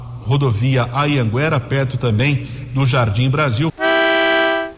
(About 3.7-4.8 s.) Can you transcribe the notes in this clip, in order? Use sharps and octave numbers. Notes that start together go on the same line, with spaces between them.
E4 G4